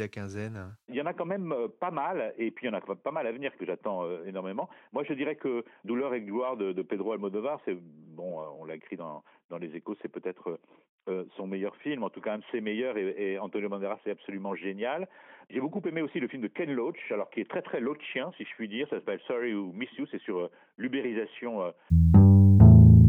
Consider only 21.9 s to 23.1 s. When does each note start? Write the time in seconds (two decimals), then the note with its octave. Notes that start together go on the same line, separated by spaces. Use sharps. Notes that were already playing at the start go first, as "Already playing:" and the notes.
Already playing: E2
22.14 G2
22.60 E2 A2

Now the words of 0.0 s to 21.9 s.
la quinzaine? Il y en a quand même euh, pas mal, et puis il y en a pas mal à venir que j'attends euh, énormément. Moi, je dirais que Douleur et gloire de, de Pedro Almodovar, c'est bon, euh, on l'a écrit dans, dans les Échos, c'est peut-être son meilleur film, en tout cas un de ses meilleurs, et, et Antonio Banderas c'est absolument génial. J'ai beaucoup aimé aussi le film de Ken Loach, alors qui est très très loachien, si je puis dire. Ça s'appelle Sorry ou Miss You, c'est sur euh, l'ubérisation euh,